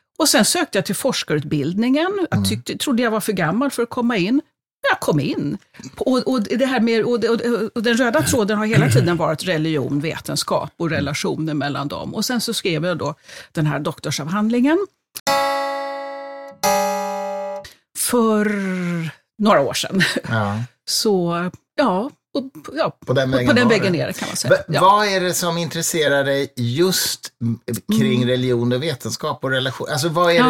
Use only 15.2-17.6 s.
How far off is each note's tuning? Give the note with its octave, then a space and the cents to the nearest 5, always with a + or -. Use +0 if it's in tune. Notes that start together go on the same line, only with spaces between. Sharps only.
C#4 +0 E4 +0
G3 +0 G#4 +0